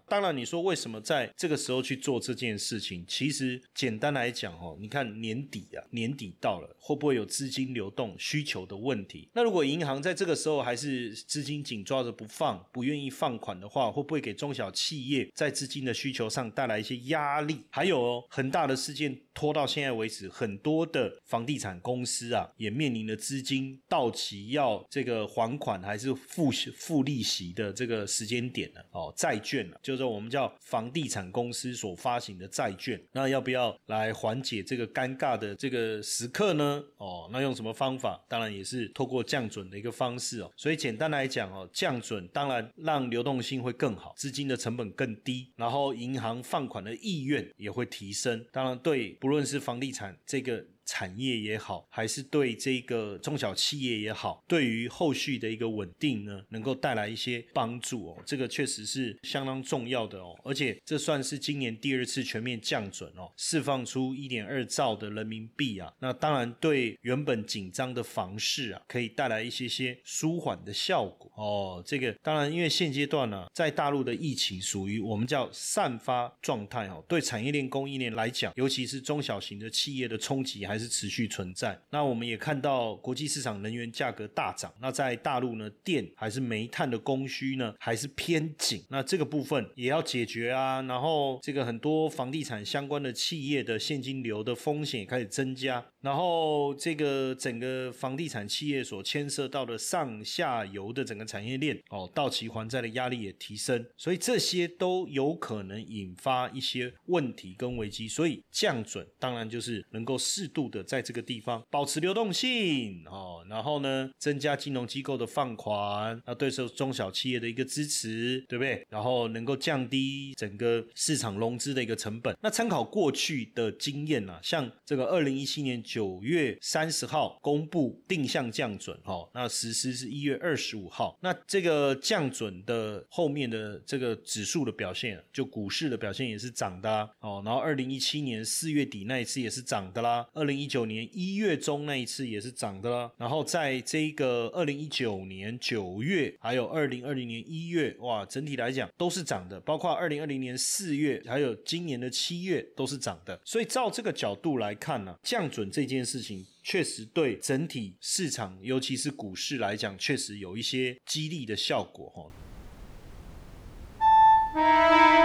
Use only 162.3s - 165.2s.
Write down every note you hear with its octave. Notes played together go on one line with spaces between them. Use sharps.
A5
D#4 E4
D#4